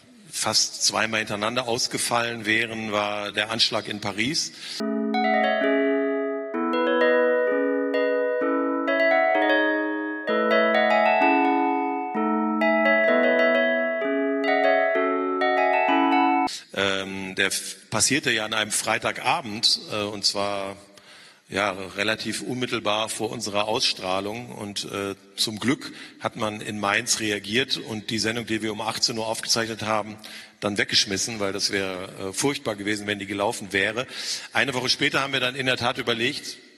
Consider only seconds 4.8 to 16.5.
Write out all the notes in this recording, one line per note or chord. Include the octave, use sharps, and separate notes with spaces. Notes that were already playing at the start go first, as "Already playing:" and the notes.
Already playing: A3 C#4 G#4
F#5
E5
D#5
C#5 E5
C#4 G#4
B3 E4 A4
B4
C#5
B4 D#5
C#4 G#4
B4 D#5
C#4 E4 A4
C#5 E5
E5
D#5 F#5
D#4 G#4 C#5
D#5
C#5
A3 E4 A4 B4 D#5
C#5 E5
D#5 F#5
E5 G#5
F#5 A5
C#4 E4 G#4 F#5 A5
F#5 A5
A3 D#4 A4
E5 G#5
C#5 E5
E5
B3 E4 A4 B4 D#5
C#5 E5
C#5 E5
C#5 E5
C#4 G#4
E5
D#5 F#5
C#5 E5
C#4 F#4 A4
D#5 F#5
E5 G#5
F#5 A5
C#4 E4 A4 G#5 B5
F#5 A5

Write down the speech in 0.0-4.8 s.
fast zweimal hintereinander ausgefallen wären, war der Anschlag in Paris.